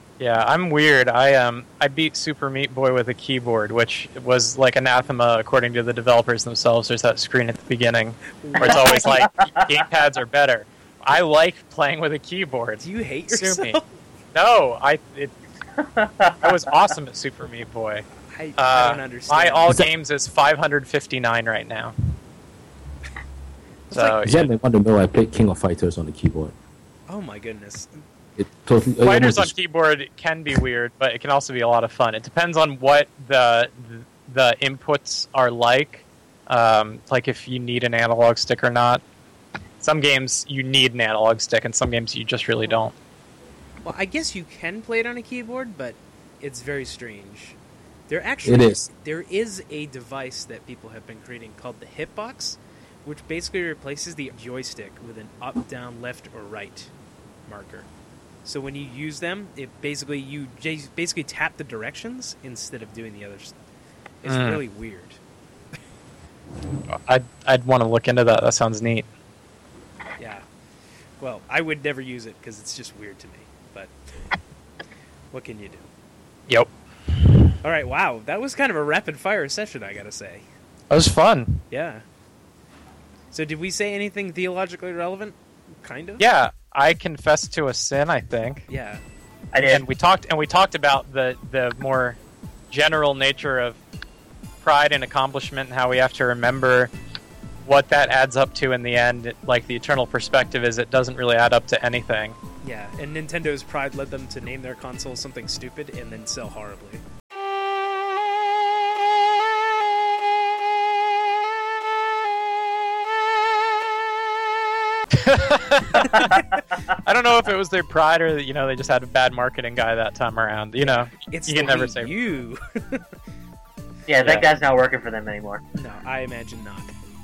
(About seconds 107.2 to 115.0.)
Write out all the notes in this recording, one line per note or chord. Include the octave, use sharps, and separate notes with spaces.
G4
G#4
G#4
A4
G#4
G#4
G#4
A4
A4
G#4
A4
A4